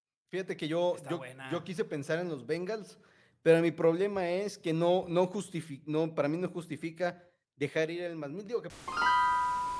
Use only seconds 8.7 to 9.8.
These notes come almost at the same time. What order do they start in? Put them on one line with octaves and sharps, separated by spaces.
C6 D#6 F6 B5 G6